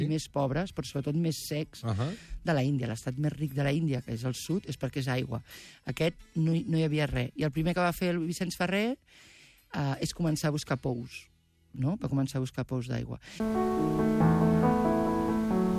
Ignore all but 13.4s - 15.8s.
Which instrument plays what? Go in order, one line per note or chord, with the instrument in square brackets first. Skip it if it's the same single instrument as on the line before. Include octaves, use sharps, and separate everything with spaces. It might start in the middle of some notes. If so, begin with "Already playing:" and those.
Already playing: [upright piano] A3
F#4
D#3
A3
E2
A3
B3
E4
E4
A3
F#3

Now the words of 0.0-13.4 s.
i més pobres, però sobretot més secs Uh -huh. de la Índia. L'estat més ric de la Índia, que és el sud, és perquè és aigua. Aquest no, hi- no hi havia res. I el primer que va fer el Vicenç Ferrer eh, és començar a buscar pous no? va començar a buscar pous d'aigua.